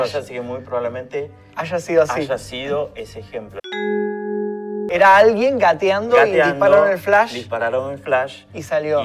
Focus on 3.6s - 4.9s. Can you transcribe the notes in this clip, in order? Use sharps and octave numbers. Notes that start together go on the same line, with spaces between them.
F#4
G#3 G#4